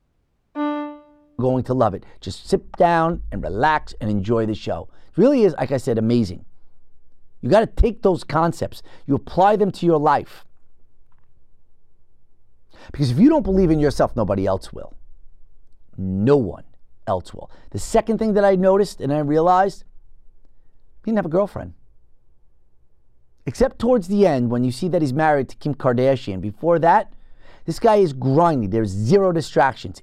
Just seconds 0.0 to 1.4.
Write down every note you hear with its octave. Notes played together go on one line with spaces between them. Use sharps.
D4